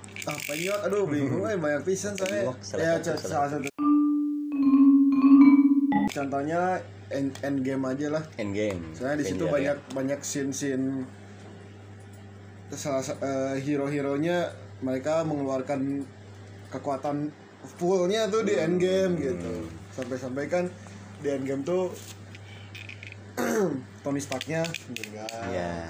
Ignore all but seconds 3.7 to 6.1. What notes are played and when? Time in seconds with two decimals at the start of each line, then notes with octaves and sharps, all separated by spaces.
3.79 D4
4.52 C#4
4.63 C4
4.74 C#4
5.12 C4
5.22 C#4
5.31 D4
5.41 B3
5.92 G#3